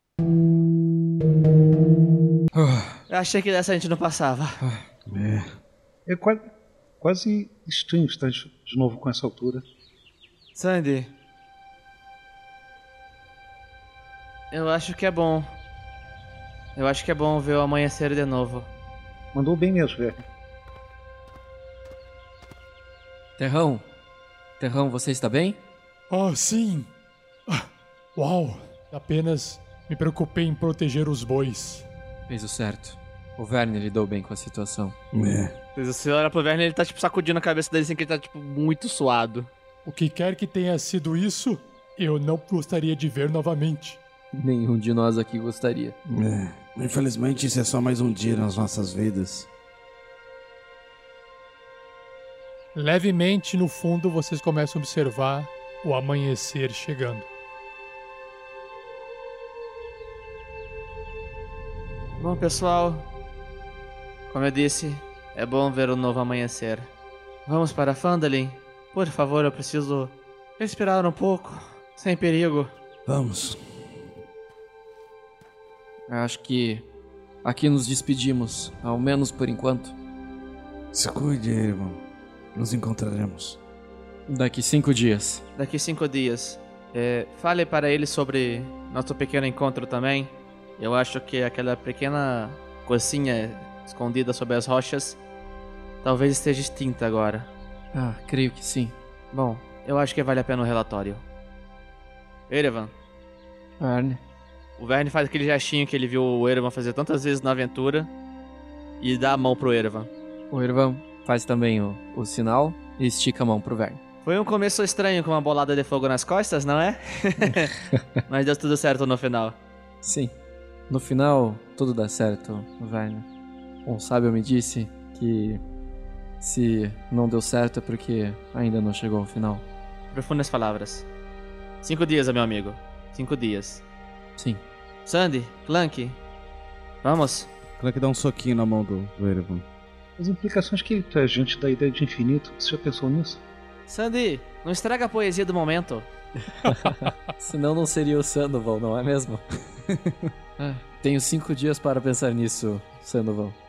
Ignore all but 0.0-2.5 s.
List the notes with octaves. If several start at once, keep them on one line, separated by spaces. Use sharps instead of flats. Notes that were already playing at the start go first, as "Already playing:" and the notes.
E3
D#3
D#3
E3